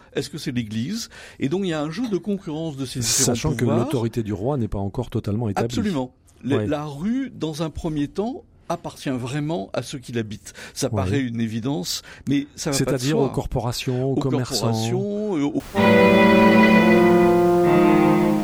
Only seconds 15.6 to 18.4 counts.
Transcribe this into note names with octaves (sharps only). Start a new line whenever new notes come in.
A2 F#3 G3 B4
F3
D#3 G#3